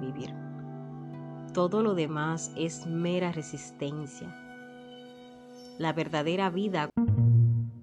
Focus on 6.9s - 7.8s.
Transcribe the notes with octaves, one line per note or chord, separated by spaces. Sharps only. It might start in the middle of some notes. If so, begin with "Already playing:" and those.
A#3
G#2
A#2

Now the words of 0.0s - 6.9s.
vivir. Todo lo demás es mera resistencia. La verdadera vida